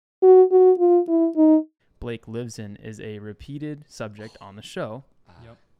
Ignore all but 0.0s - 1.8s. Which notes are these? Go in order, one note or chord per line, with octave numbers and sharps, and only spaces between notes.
F#4
F#4
F4
E4
D#4